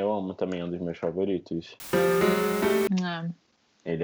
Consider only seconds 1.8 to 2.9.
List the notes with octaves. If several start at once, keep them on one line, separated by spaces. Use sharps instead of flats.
F3 G3
F#3 G#3
G3 A3